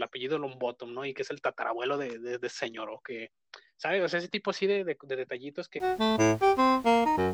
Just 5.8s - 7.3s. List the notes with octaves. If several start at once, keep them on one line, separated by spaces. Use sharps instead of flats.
F#4
A3
A2
G4
C4
A#3
D#4
F#2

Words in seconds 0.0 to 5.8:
el apellido Longbottom, ¿no? Y que es el tatarabuelo de, de, de señor, o que ¿sabes? O sea, ese tipo así de, detallitos que,